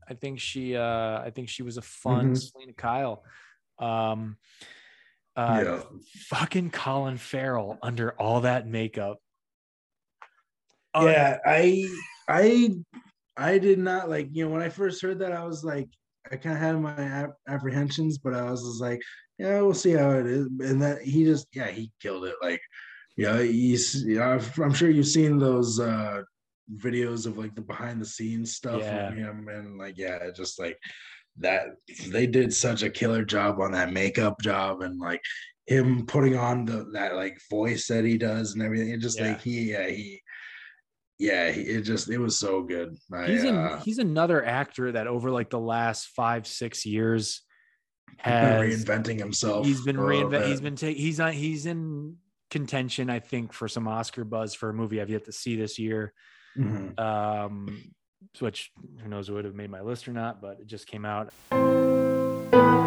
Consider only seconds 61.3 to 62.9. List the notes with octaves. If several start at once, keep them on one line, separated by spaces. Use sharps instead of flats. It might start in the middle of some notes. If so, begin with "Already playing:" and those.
A2 E3 C4 C5
A2 E3 B3 B4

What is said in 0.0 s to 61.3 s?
I think she, uh, I think she was a fun mm-hmm. Selina Kyle. Um, uh, yeah. fucking Colin Farrell under all that makeup Oh, yeah, I I I did not like you know when I first heard that I was like I kind of had my apprehensions, but I was just like, yeah, we'll see how it is. And that he just yeah he killed it. Like yeah, he's yeah, I'm sure you've seen those uh videos of like the behind the scenes stuff yeah. him and like yeah, just like that they did such a killer job on that makeup job and like him putting on the that like voice that he does and everything. It just yeah. like he yeah he yeah, it just it was so good. I, he's an, uh, he's another actor that over like the last five six years has reinventing himself. He's been reinventing. He's been taking. He's on. He's in contention, I think, for some Oscar buzz for a movie I've yet to see this year. Mhm. um, which who knows would have made my list or not, but it just came out.